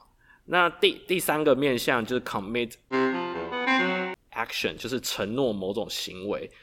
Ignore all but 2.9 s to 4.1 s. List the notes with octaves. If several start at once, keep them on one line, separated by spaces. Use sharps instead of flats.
C3
F3
E2
B3
C4
F#3